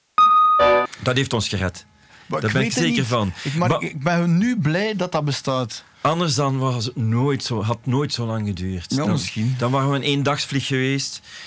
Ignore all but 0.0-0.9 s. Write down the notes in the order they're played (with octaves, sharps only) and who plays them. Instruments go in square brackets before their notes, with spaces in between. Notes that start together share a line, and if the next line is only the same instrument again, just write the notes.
[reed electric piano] D#6
[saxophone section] B2 D5